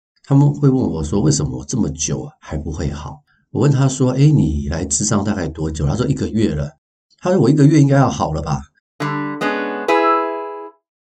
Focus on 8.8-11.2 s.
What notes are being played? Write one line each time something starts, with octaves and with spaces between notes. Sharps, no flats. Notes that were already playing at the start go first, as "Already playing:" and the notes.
D3 G3
G#3 B3 C#4 D4
E4 G#4 B4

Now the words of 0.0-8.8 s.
他们会问我说：“为什么我这么久还不会好？”我问他说：“诶，你来咨商大概多久？”他说：“一个月了。”他说：“我一个月应该要好了吧？”